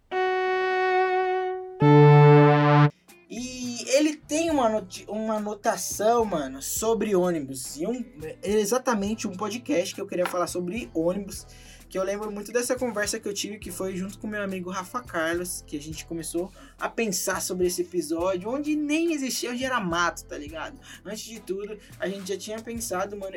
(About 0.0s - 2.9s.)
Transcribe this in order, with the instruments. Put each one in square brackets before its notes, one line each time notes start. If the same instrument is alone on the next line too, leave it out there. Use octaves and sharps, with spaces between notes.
[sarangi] F#4
[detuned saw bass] D3 [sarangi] A4